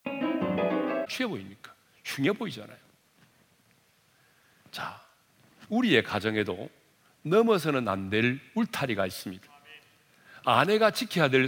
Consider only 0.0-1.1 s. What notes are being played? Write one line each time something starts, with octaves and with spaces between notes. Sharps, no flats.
C#4
C4 D#4 E4
F2 G#2 F#3 D4 C5
G#4 B4 D5 E5 G#5 A5
C4 C#4 D#4 G4 B4 C5
G4 C5 C#5 E5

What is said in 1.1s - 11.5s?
취해 보입니까? 흉해 보이잖아요. 자, 우리의 가정에도 넘어서는 안될 울타리가 있습니다. 아내가 지켜야 될